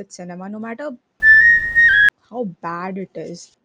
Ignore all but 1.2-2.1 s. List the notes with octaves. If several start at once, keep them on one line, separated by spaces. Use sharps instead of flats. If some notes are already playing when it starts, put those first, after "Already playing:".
A6
A#6
A#6
G6
G#6